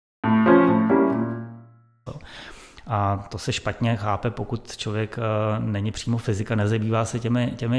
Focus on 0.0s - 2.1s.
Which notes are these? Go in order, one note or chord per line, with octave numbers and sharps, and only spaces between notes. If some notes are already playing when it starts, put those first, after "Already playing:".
A2
F3 C#4
A2
G3 A#3 C#4 E4
A#2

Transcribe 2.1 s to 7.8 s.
Jo? A to se špatně chápe, pokud člověk eh, není přímo fyzika, nezabývá se těmi, těmi